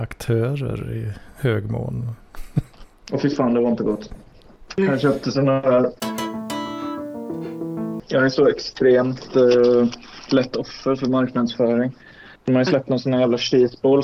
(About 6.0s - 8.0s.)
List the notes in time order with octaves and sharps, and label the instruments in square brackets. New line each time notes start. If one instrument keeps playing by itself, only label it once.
[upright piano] A3 [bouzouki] E4
[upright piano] A3 [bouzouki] E4
[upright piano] A3
[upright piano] D4 [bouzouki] E4
[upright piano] D4
D4
D4
A#3
E3
E3
E3
A3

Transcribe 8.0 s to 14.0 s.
Jag är så extremt eh, lätt offer för marknadsföring. De har ju släppt någon sån här jävla cheeseball